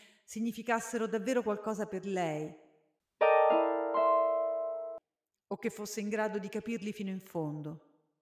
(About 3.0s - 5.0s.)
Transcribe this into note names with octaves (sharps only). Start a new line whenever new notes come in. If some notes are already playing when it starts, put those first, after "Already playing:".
A4 A#4 D5 D#5 G5 A#5
E4 F5
E5 C6